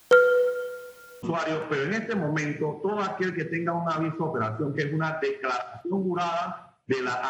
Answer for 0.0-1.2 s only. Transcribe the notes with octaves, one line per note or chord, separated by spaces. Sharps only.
B4 F6